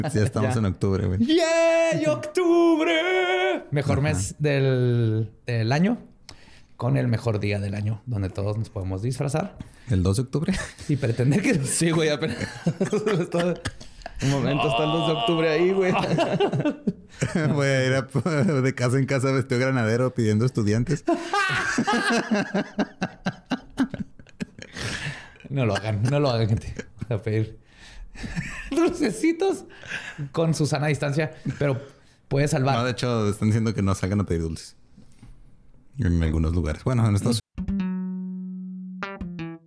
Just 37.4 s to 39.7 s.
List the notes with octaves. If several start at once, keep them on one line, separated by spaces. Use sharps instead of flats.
F#3
G3
F#3
G3
F3
E3